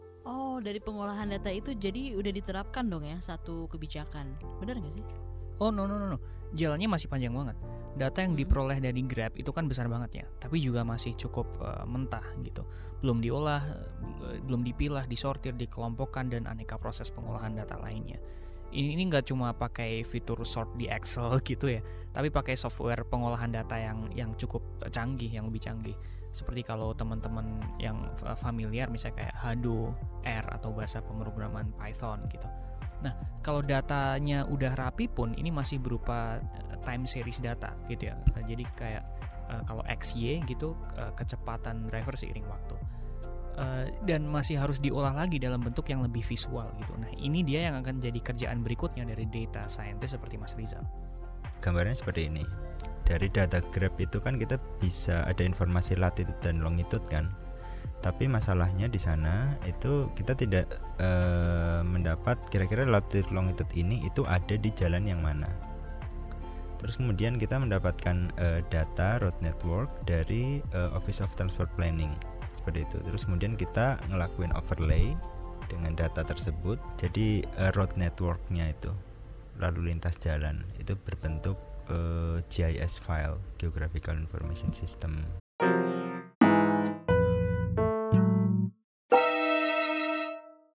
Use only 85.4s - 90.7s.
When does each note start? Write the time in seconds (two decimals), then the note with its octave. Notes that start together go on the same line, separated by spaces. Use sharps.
85.60 C3 F3 F#3 F#4 A#4
86.41 G#2 E3
87.08 A1 F2 B4
87.77 A3
88.12 A2 F#3 G#3
89.12 D#4 B4 E5 G5 A#5 E6